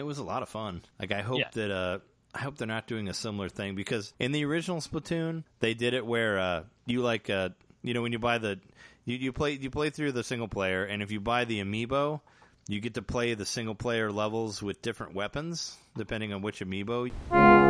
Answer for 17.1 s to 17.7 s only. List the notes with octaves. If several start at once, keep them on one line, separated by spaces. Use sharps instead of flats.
C#2 C#3 G#3 B3 F4